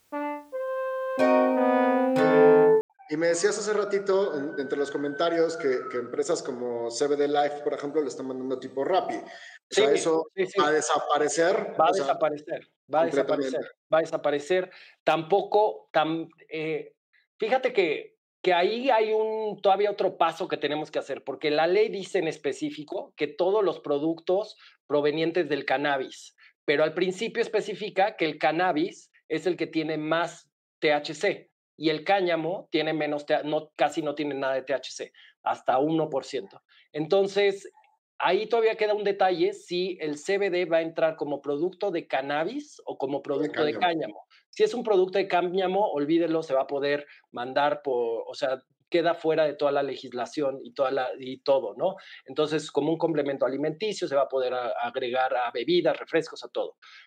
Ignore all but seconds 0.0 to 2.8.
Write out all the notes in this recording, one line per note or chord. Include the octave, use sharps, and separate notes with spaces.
D4
C5
C4 D#4 F#4 A#4 D#5
B3
D#3 E3 A4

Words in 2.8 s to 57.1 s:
Y me decías hace ratito, entre los comentarios, que, empresas como CBD Life, por ejemplo, le están mandando tipo Rappi. O sea, eso va a desaparecer. Va a desaparecer, va a desaparecer, va a desaparecer. Tampoco, eh, fíjate que, que ahí hay un, todavía otro paso que tenemos que hacer, porque la ley dice en específico que todos los productos provenientes del cannabis, pero al principio especifica que el cannabis es el que tiene más THC y el cáñamo tiene menos, no, casi no tiene nada de THC, hasta 1%. Entonces, ahí todavía queda un detalle si el CBD va a entrar como producto de cannabis o como producto de cáñamo. Si es un producto de cáñamo, olvídelo, se va a poder mandar por, o sea, queda fuera de toda la legislación y, toda la, y todo, ¿no? Entonces, como un complemento alimenticio, se va a poder agregar a bebidas, refrescos, a todo